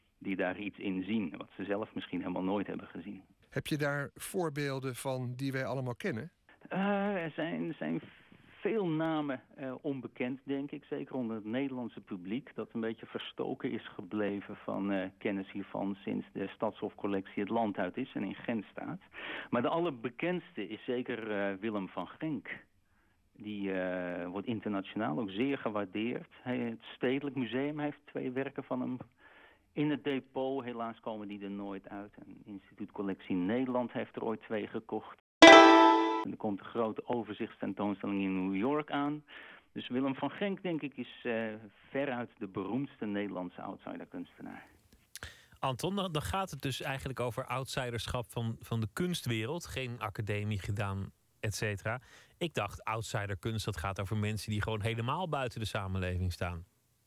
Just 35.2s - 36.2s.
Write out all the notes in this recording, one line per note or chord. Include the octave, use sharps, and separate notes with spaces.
E4 G4 A4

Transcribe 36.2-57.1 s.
En er komt een grote overzichtstentoonstelling in New York aan. Dus Willem van Genk, denk ik, is eh, veruit de beroemdste Nederlandse outsider-kunstenaar. Anton, dan dan gaat het dus eigenlijk over outsiderschap van, van de kunstwereld. Geen academie gedaan, et cetera. Ik dacht, outsiderkunst, dat gaat over mensen die gewoon helemaal buiten de samenleving staan.